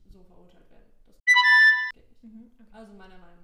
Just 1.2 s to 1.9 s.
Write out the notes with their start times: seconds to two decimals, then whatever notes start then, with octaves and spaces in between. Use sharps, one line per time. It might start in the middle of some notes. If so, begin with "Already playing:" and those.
1.27 B6
1.35 B5
1.43 A6